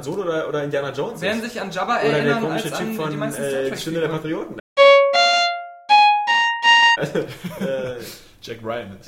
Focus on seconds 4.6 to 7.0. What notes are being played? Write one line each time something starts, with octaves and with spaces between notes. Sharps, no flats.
C#5
F5
G#5
A#5
A#5